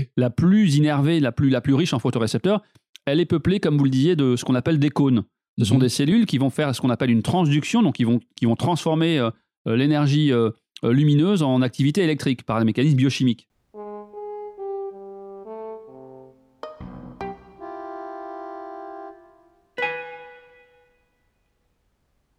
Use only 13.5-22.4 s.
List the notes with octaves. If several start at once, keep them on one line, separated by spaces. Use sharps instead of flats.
G#3
G#4
G4
G3
A3
C3
D#5
F1 B1
B1 G4
E4 F4 G4
B4 G#5